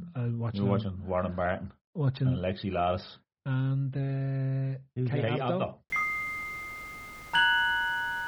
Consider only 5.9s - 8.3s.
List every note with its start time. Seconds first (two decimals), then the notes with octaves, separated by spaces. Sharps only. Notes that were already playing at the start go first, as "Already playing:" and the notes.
5.92 D#6 C7
7.33 A#5 F#6 G#6 F#7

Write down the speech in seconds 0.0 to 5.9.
I watch You're watching Warren Barton watching and Alexi Lalas. and uh, Kate Kate Abdo.